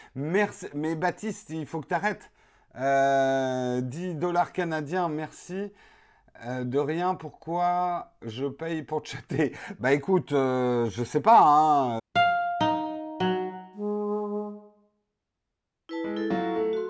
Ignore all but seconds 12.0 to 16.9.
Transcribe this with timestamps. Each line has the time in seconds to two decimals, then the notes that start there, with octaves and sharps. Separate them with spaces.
12.15 F5
12.61 D#4
13.20 F#3
13.75 G#3
15.89 E4 B4 A5
16.04 G#3
16.16 E4 A4
16.30 F#3 F4 F#4
16.56 A3
16.73 F#4 C6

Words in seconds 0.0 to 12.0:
Merci. Mais Baptiste, il faut que tu arrêtes. Euh, 10 dollars canadiens, merci. Euh, de rien, pourquoi je paye pour chatter Bah écoute, euh, je sais pas, hein,